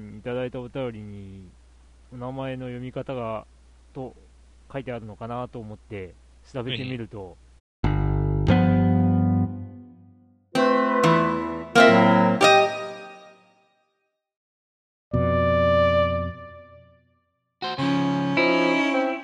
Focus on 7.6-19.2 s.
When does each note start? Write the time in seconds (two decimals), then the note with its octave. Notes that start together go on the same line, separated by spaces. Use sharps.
7.84 G1
8.48 G2 F3 B3
10.55 A3 C4 F4 B4
11.03 E2 E3
11.75 A#3 C4 F4 A#4 E5
11.90 A2 F#3
12.41 G4 D5 D#5 G5
15.14 F2 B2 D5
17.62 F#4 C5
17.78 C#3 F3 C#4
18.37 F3 D#4 E4
18.93 C4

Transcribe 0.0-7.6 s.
いただいたお便りに、お名前の読み方が、と書いてあるのかなと思って調べてみると、ええ